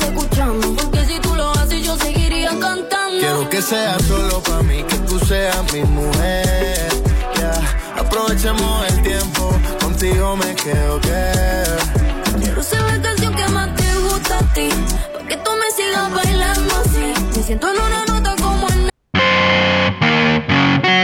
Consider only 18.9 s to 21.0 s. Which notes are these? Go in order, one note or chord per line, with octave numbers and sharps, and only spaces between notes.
F#2 C5
D#2 A#3
F#2 C#3
F#3 F#4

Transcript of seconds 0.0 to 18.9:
escuchando. Porque si tú lo haces, yo seguiría cantando. Quiero que sea solo para mí, que tú seas mi mujer. Ya, aprovechemos el tiempo, contigo me quedo que. Quiero ser la canción que más te gusta a ti. Pa' que tú me sigas bailando así. Me siento en una nota como en